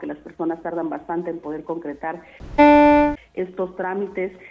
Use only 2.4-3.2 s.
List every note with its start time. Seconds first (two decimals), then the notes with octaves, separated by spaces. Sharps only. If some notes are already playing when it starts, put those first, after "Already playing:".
2.59 D4